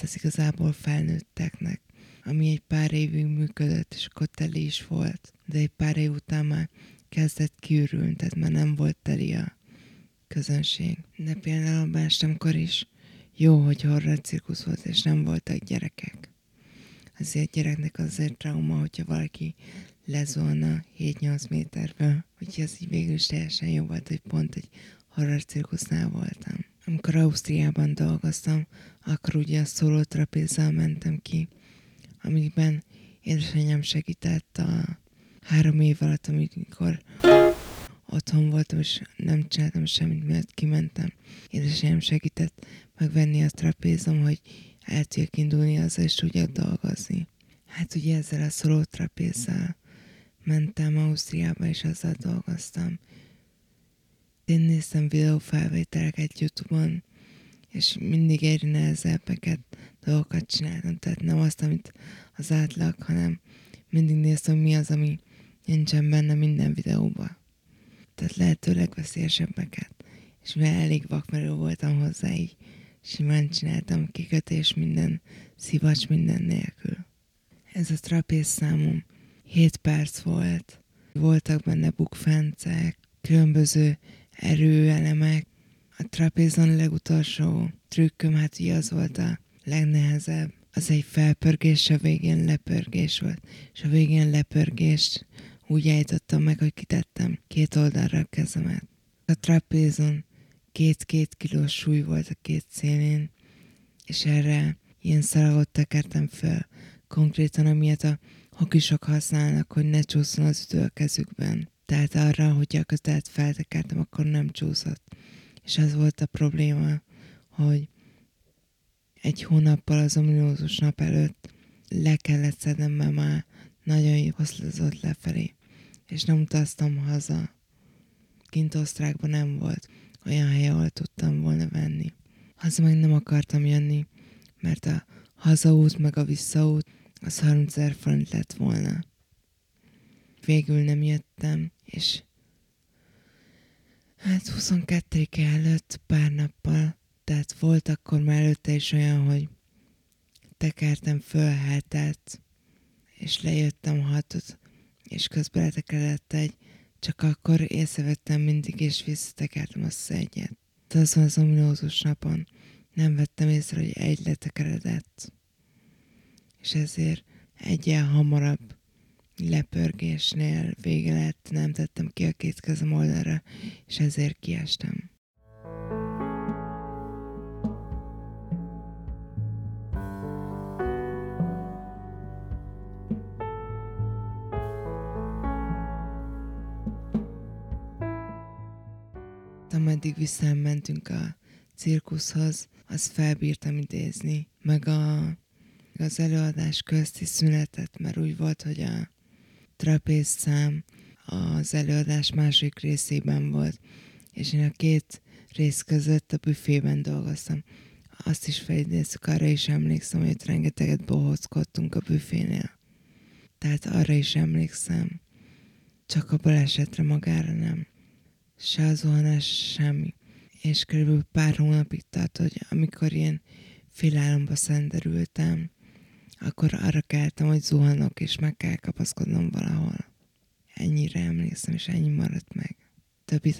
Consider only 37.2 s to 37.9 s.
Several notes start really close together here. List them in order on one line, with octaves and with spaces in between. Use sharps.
F4 D#5 G#4